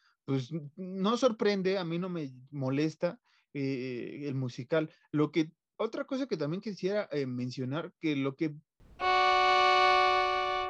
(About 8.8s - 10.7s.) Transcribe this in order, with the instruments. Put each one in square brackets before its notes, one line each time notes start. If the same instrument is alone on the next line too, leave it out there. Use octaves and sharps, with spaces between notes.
[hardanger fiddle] F#4 D5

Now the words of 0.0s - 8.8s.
pues no sorprende, a mí no me molesta eh, el musical. Lo que, otra cosa que también quisiera eh, mencionar, que lo que